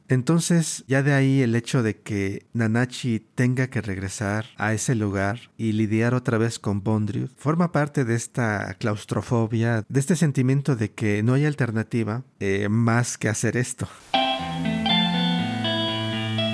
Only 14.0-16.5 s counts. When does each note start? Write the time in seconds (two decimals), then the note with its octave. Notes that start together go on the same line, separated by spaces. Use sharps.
14.14 C4 E5 G5
14.39 E2
14.65 A3
14.86 G5
14.89 F3 F5 A5
15.14 B3
15.39 A2
15.64 E4
15.88 A2
16.13 A2
16.38 E5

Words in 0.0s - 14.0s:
Entonces, ya de ahí el hecho de que Nanachi tenga que regresar a ese lugar y lidiar otra vez con Bondriud forma parte de esta claustrofobia, de este sentimiento de que no hay alternativa eh, más que hacer esto.